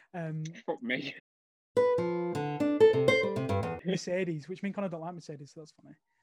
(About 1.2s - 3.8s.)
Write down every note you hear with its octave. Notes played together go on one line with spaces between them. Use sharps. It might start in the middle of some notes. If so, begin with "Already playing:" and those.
B4
F3
D3
D4
A4
C3
C5
G3
C3
G2
E2